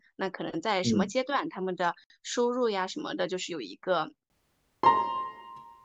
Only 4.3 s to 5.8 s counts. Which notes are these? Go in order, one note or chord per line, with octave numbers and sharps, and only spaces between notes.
A#5 C6